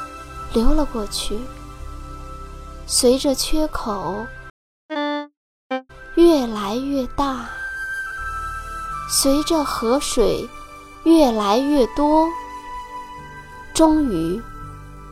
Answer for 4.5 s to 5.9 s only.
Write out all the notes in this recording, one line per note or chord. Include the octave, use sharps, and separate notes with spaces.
D#4
D4
C4